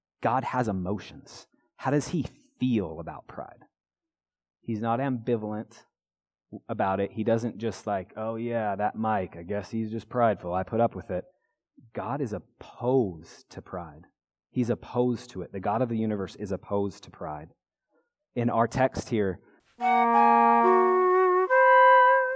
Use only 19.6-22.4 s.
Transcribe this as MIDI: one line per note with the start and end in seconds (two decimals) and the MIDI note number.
19.81 21.07 58
19.81 20.03 78
20.13 20.59 80
20.62 21.47 66
21.48 22.31 72
21.48 22.31 83